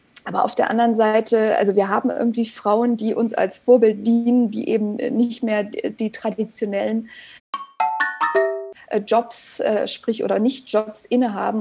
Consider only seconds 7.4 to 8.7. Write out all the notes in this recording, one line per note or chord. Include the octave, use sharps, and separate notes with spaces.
C#6
F#5 A5 E6
C#6 F#6 A6 A#6
A#5 C#6 D#6 E6 A6 A#6
G4 E5 A#6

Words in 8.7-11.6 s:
Jobs, äh, sprich oder nicht Jobs innehaben.